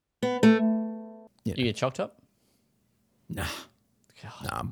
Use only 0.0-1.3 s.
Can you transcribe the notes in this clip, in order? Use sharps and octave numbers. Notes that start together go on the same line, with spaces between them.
B3
A3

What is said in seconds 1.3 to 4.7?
you know, You get chalked up? nah, God, nah.